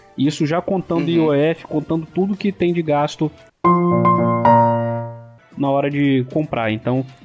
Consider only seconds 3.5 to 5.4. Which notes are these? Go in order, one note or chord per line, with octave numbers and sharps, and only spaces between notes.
F3 C6
A#2
C6
A#2
A#2 A#5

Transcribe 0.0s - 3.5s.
Isso já contando uhum. IOF, contando tudo que tem de gasto